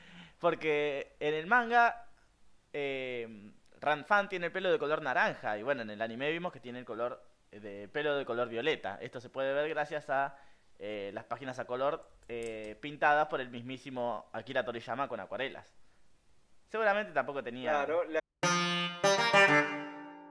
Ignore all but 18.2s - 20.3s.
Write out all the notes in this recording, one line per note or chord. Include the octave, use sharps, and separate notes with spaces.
F3
G3
A#3
G3
D3